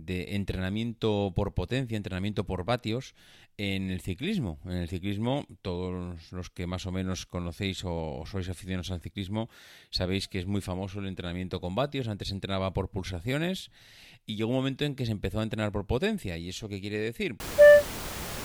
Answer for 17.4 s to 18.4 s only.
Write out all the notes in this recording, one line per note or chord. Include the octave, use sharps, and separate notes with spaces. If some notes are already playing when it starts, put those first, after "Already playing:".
D5